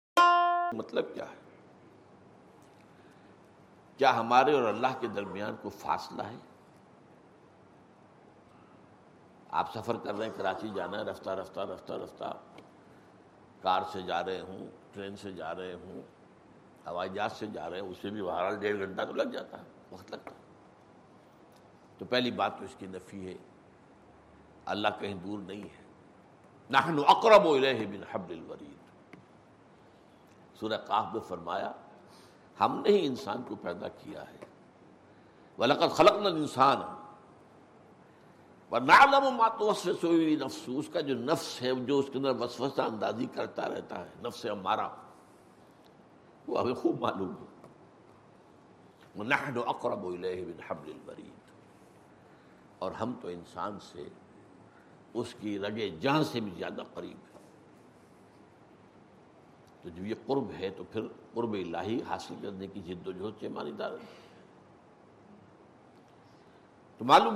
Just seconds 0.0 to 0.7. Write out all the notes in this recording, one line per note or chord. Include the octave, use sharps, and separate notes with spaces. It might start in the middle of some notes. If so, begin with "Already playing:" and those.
F4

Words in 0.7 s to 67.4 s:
مطلب کیا ہے۔ کیا ہمارے اور اللہ کے درمیان کوئی فاصلہ ہے؟ آپ سفر کر رہے ہیں، کراچی جانا ہے، رفتہ رفتہ رفتہ رفتہ۔ کار سے جا رہے ہوں، ٹرین سے جا رہے ہوں، ہوائی جہاز سے جا رہے ہیں اسے بھی بہرحال ڈیڑھ گھنٹہ تو لگ جاتا ہے، وقت لگتا ہے۔ تو پہلی بات تو اس کی نفی ہے، اللہ کہیں دور نہیں ہے۔ نحن اقرب الیہ من حبل الورید۔ سورہ قاف میں فرمایا، ہم نے ہی انسان کو پیدا کیا ہے۔ وَلَقَدْ خَلَقْنَا الْإِنسَانَ مَا اس کا جو نفس ہے، جو اس کے اندر وسوسہ اندازی کرتا رہتا ہے، نفس ہمارا، وہ ہمیں خوب معلوم ہے۔ وَنَحْنُ أَقْرَبُ إِلَيْهِ مِنْ حَبْلِ الْوَرِيدِ اور ہم تو انسان سے اس کی رگے جان سے بھی زیادہ قریب ہے تو جب یہ قرب ہے، تو پھر قرب الہی حاصل کرنے کی جد و جہد سے مانی دار تو معلوم